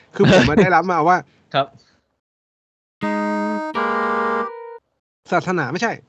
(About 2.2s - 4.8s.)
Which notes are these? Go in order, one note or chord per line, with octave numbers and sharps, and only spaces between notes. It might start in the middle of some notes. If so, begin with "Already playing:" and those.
G#3 D#4
G#3 A#3 G4 A#4 B4